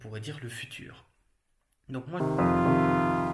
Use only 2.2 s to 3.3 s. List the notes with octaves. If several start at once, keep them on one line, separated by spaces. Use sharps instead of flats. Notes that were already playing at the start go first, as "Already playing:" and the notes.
Already playing: C3 D#3
F2 F4
C3 D#3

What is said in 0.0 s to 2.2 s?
pourrait dire le futur. Donc moi